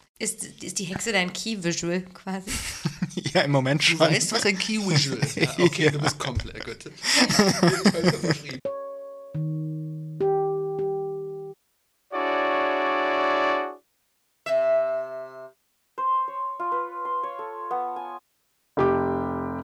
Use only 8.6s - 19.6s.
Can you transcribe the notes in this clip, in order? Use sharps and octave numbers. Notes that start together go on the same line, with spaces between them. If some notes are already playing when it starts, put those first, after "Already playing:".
C#5
D#3
G4
G4
D4 E4 F#4 G#4 C#5 D5
C3 E5
C5
C#5
F4
B4
C6
C#5
A4
B3
G#5
F1 G4 D6